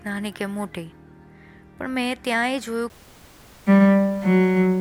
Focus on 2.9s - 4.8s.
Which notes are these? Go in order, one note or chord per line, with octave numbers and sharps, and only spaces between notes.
G3
F#3